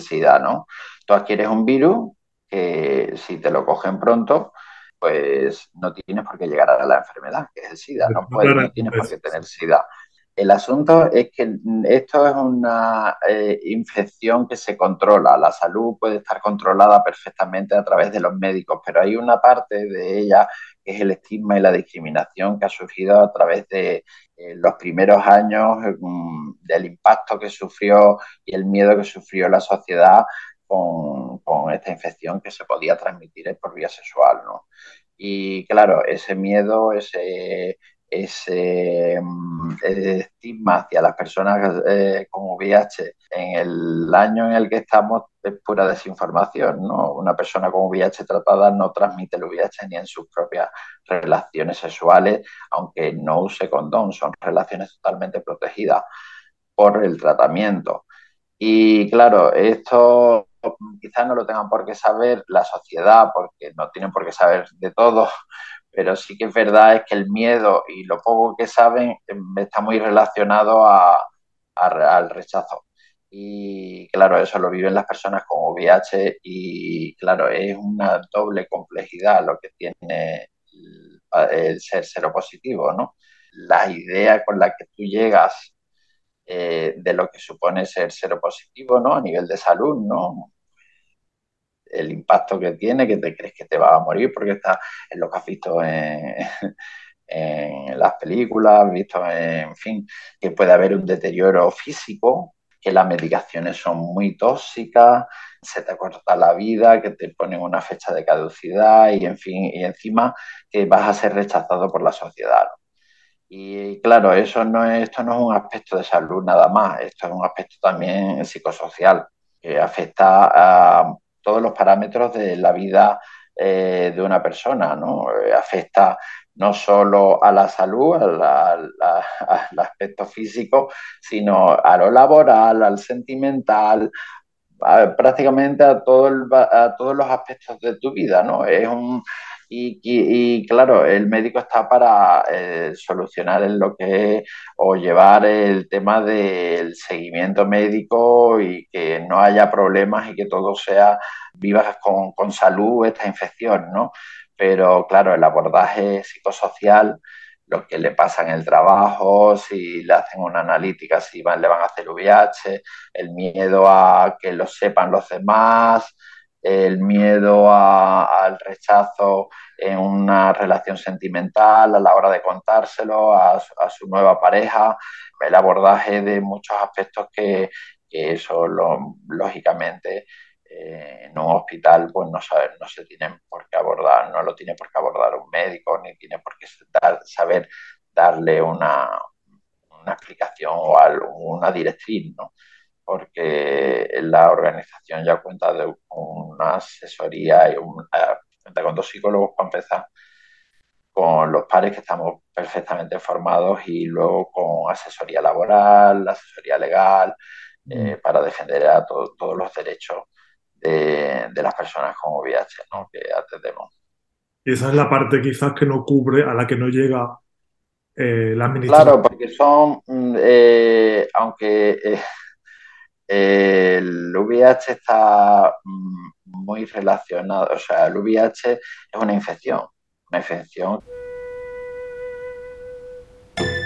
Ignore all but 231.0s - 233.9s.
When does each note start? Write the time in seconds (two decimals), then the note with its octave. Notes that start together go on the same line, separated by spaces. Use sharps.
231.07 B4
233.58 F2 B4 F5 A6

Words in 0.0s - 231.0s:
SIDA, ¿no? Tú adquieres un virus que si te lo cogen pronto, pues no tienes por qué llegar a la enfermedad, que es el SIDA, no, puedes, no tienes por qué tener SIDA. El asunto es que esto es una eh, infección que se controla. La salud puede estar controlada perfectamente a través de los médicos, pero hay una parte de ella que es el estigma y la discriminación que ha surgido a través de eh, los primeros años mm, del impacto que sufrió y el miedo que sufrió la sociedad con, con, esta infección que se podía transmitir por vía sexual. ¿no? Y claro, ese miedo, ese ese, mm, estigma hacia las personas eh, con VIH en el año en el que estamos es pura desinformación. ¿no? Una persona con VIH tratada no transmite el VIH ni en sus propias relaciones sexuales, aunque no use condón, son relaciones totalmente protegidas por el tratamiento. Y claro, esto quizás no lo tengan por qué saber la sociedad, porque no tienen por qué saber de todo, pero sí que es verdad es que el miedo y lo poco que saben em, está muy relacionado al rechazo. Y claro, eso lo viven las personas con VIH y claro, es una doble complejidad lo que tiene el, ser seropositivo, ¿no? La idea con la que tú llegas eh, de lo que supone ser seropositivo, ¿no? A nivel de salud, ¿no? El impacto que tiene, que te crees que te va a morir porque está en lo que has visto en, las películas, visto en, fin, que puede haber un deterioro físico, que las medicaciones son muy tóxicas, se te corta la vida, que te ponen una fecha de caducidad y en fin, y encima que vas a ser rechazado por la sociedad. Y claro, eso no es, esto no es un aspecto de salud nada más, esto es un aspecto también psicosocial que afecta a todos los parámetros de la vida eh, de una persona, ¿no? Eh, afecta no solo a la salud, al aspecto físico, sino a lo laboral, al sentimental, prácticamente a, a todos los aspectos de tu vida, ¿no? Es un, y, claro, el médico está para eh, solucionar lo que es o llevar el tema del seguimiento médico y que no haya problemas y que todo sea vivas con, con salud esta infección, ¿no? Pero claro, el abordaje psicosocial lo que le pasa en el trabajo, si le hacen una analítica, si van, le van a hacer VIH, el miedo a que lo sepan los demás, el miedo al rechazo en una relación sentimental a la hora de contárselo a, su nueva pareja, el abordaje de muchos aspectos que, eso lógicamente eh, en un hospital pues no, no se tienen por qué abordar, no lo tiene por qué abordar un médico, ni tiene por qué saber darle una, una explicación o una directriz, ¿no? porque la organización ya cuenta de una asesoría y cuenta con dos psicólogos para empezar, con los pares que estamos perfectamente formados y luego con asesoría laboral, asesoría legal, eh, mm. para defender a todos los derechos de, las personas con VIH ¿no? que atendemos. Y esa es la parte quizás que no cubre, a la que no llega eh, la administración. Claro, porque son, mm, eh, aunque el VIH está mm, muy relacionado, o sea, el VIH es una infección, una infección